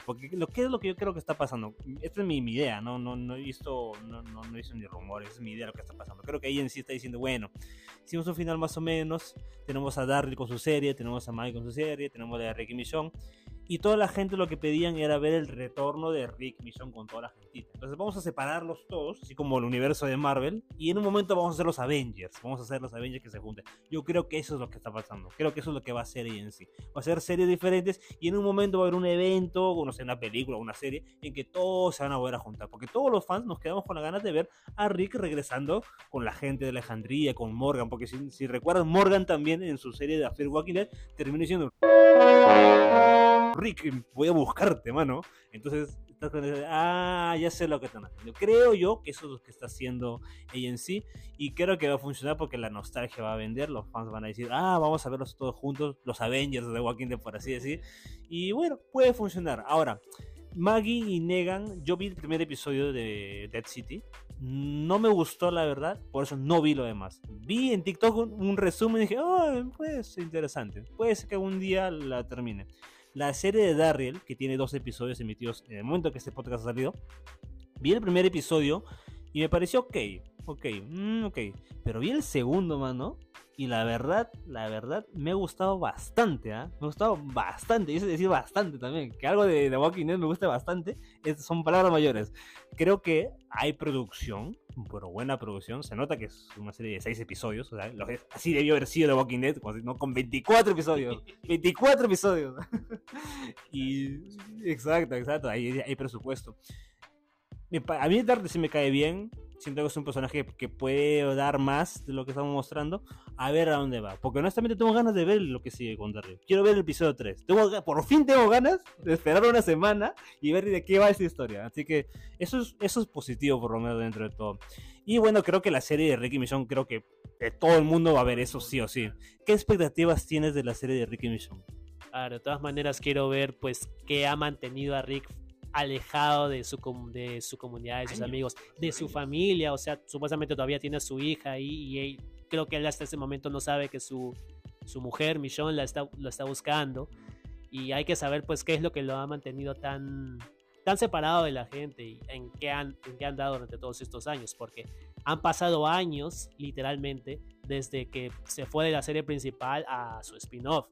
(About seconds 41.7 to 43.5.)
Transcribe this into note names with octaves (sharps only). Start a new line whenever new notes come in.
E4 C#5
B3
G#2
A#3